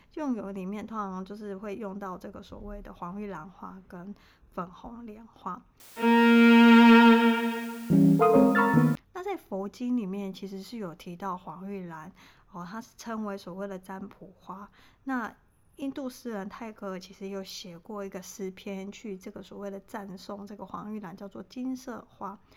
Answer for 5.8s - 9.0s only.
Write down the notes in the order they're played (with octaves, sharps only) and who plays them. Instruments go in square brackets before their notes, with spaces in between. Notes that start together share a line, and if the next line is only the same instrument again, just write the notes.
[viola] A#3 A#4
[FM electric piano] E3 G3 C#4
A4 A#4 F5 C6 D#6
G#3 C4 A#4 C#5
A#5 B5 C#6 E6 F6 A6
D#3 A#3 B3